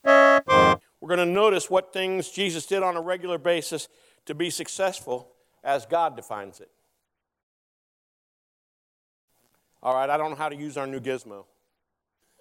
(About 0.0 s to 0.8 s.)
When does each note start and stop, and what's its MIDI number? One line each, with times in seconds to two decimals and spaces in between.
0.06 0.38 61
0.06 0.38 73
0.06 0.38 75
0.06 0.38 76
0.49 0.72 41
0.49 0.72 44
0.49 0.72 51
0.49 0.72 72
0.49 0.72 84
0.49 0.72 86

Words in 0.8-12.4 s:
we're going to notice what things Jesus did on a regular basis to be successful as God defines it. All right, I don't know how to use our new gizmo.